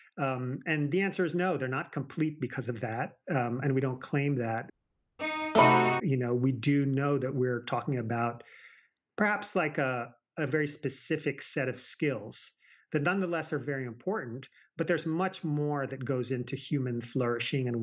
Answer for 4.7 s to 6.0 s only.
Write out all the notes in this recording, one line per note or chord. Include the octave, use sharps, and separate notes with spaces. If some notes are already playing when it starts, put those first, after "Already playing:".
D#4
C3 A3 D#4 F#4 B5